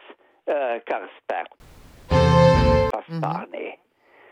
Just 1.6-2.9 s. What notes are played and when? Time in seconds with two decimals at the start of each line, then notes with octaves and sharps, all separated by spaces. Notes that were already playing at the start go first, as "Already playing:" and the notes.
2.11 E2 C3 A4 C5
2.53 G#1 D2 A#2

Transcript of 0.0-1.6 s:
uh, karaspēku